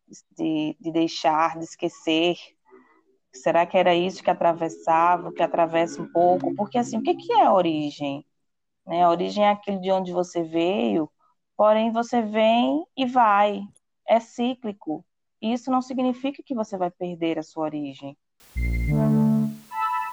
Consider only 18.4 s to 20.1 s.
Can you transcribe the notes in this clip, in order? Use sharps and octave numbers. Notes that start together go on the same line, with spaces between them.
A#1 C7
D3 A3
A5 B5 E6